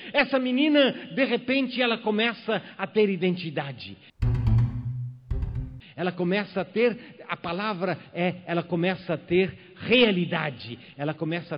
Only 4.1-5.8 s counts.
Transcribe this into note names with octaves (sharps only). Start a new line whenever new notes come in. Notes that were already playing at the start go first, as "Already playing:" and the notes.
B2
B2
A2
B2
C3
D3
C3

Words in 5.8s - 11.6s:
Ela começa a ter, a palavra é, ela começa a ter realidade, ela começa a